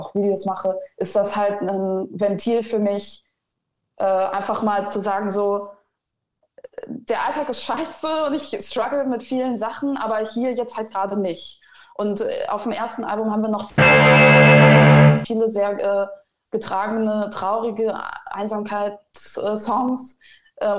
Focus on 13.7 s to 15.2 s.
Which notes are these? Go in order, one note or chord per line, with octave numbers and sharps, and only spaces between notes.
D2 C5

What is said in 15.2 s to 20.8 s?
viele sehr äh, getragene, traurige Einsamkeitssongs äh,